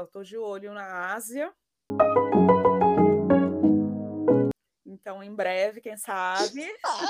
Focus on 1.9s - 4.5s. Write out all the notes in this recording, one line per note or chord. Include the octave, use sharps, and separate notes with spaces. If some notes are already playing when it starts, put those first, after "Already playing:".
Already playing: G#2 G#3 C#4
D#5 D#6
B4 B5
F#2 F#3 C#4 G#4 G#5
B4 B5
B4 B5
G#4 G#5
F#2 D#3 G#3 G#4
C#4 C#5
G#2 D#3 B3 D#4
B2 G#3 C#4 B4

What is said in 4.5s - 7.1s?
então em breve, quem sabe,